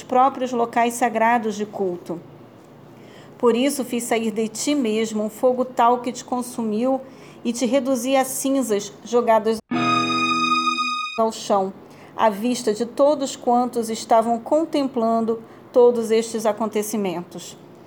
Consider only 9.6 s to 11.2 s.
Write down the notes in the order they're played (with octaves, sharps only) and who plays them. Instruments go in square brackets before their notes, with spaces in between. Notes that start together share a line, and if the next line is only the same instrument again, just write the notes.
[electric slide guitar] B3 E4 F5 [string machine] D#6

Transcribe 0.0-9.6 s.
próprios locais sagrados de culto. Por isso fiz sair de ti mesmo um fogo tal que te consumiu e te reduzi a cinzas jogadas